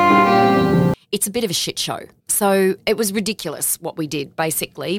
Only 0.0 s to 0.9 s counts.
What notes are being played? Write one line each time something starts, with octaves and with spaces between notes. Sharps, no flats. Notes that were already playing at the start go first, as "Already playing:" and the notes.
Already playing: G2 F4
G3 C#4 E4 G4
A#2 G4
G3 C4
E2
C#3 F3